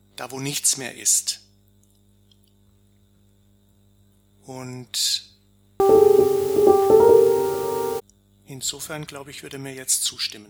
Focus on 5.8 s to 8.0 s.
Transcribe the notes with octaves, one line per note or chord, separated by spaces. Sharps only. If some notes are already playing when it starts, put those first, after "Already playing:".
Already playing: G4
A4
G#4
G4
G#4
G4
A4
A#4
A4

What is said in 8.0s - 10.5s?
insofern glaube ich, würde mir jetzt zustimmen.